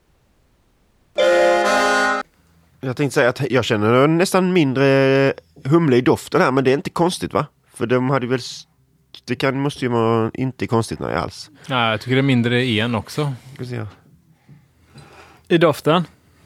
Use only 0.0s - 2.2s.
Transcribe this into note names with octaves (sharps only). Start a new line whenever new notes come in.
G#3 F4 C5 D5
G#3 C4